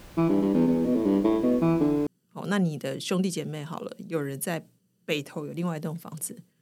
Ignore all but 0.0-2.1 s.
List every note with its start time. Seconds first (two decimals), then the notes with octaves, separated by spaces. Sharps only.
0.17 E3
0.29 G2
0.41 G2
0.55 E2
0.67 E2
0.85 B2
0.95 A2
1.05 G2
1.24 A2
1.43 B2
1.61 E3
1.80 D3